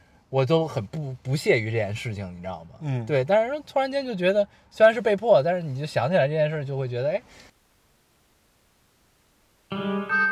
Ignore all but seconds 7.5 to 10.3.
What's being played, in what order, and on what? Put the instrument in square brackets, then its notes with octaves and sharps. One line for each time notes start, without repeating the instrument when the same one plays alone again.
[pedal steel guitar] G3 G#3
[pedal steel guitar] A4 [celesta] D#6 G6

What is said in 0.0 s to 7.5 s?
我都很不不屑于这件事情，你知道吗？嗯对，但是突然间就觉得，虽然是被迫，但是你就想起来这件事，就会觉得，哎，